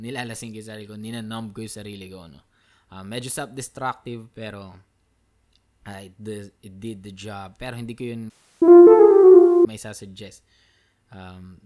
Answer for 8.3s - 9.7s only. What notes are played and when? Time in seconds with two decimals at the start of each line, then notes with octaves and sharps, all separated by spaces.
8.62 E4
8.68 F4
8.87 A4
8.99 G#4
9.11 G4
9.23 F#4
9.34 F4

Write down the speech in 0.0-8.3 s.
nilalasing ko yung sarili ko, ninanumb ko yung sarili ko, no. Uh, medyo self-destructive pero uh, it, did, it did the job. Pero hindi ko yun